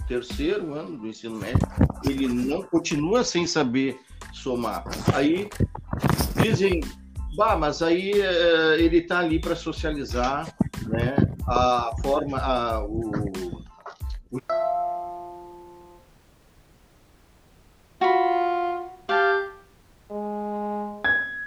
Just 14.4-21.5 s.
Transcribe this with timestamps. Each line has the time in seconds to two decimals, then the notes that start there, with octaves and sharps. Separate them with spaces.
14.50 F3 F4 E5
18.01 F4 F#4 B5
19.09 G4 F5 A5
20.11 G#3
21.04 G#6